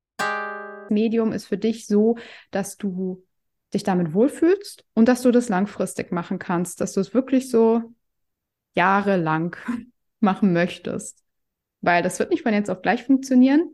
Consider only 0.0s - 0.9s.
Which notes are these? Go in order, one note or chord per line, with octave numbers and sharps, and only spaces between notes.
G#3 G4 D5